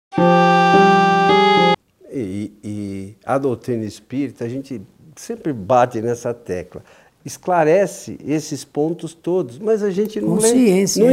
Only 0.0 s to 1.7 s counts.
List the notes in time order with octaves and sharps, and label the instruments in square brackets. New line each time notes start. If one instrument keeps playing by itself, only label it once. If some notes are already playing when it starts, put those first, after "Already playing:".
[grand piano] F3 [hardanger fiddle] G4
[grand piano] G3
[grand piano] G3 [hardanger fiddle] G#4
[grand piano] F3